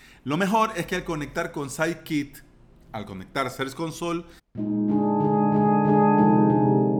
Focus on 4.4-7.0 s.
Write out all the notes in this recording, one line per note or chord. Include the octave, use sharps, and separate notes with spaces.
A#2 G#3 D#4
D3 G#3 D4 G#4
D3 G#3 D4 G#4
D3 G#3 D4 G#4
D3 G#3 D4 G#4
C3 F3 G#3 D#4
C3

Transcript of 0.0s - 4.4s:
Lo mejor es que al conectar con SiteKit, al conectar Search Console,